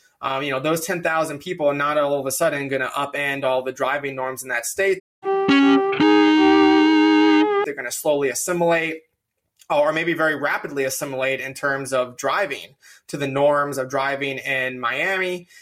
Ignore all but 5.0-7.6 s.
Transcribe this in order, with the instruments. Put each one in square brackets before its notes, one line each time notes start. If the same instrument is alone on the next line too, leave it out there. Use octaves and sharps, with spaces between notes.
[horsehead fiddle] G4
[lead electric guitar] C#4
[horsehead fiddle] G4
[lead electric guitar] D#4 [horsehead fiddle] G#4
[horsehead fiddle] G4
G#4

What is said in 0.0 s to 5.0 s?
Um, you know, those 10,000 people are not all of a sudden going to upend all the driving norms in that state.